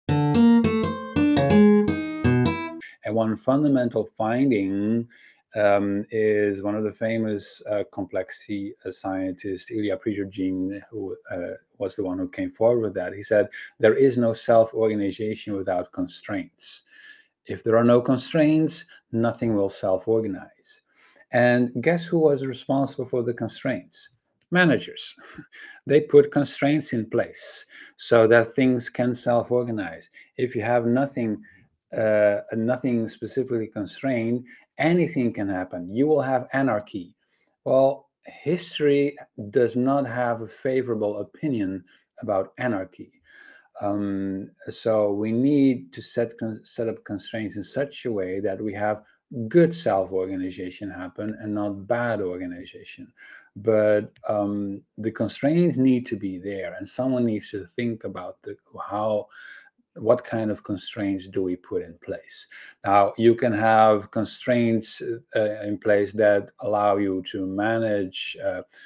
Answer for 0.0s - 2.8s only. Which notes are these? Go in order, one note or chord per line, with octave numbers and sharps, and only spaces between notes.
D3
A#3
A3
C5
D4
C#3
G#3
D#4
B2
E4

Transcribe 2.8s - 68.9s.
And one fundamental finding um, is one of the famous uh, complexity uh, scientists, Ilya Prigogine, who uh, was the one who came forward with that. He said, There is no self organization without constraints. If there are no constraints, nothing will self organize. And guess who was responsible for the constraints? Managers. they put constraints in place so that things can self organize. If you have nothing, uh, nothing specifically constrained, anything can happen. You will have anarchy. Well, history does not have a favorable opinion about anarchy. Um, so we need to set set up constraints in such a way that we have good self-organization happen and not bad organization. But um, the constraints need to be there, and someone needs to think about the how what kind of constraints do we put in place? Now, you can have constraints uh, in place that allow you to manage uh,